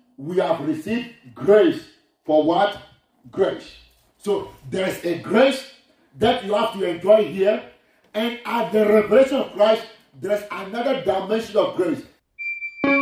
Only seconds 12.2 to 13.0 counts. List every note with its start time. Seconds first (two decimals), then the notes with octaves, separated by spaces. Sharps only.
12.39 D7
12.60 D7
12.84 C#4 D7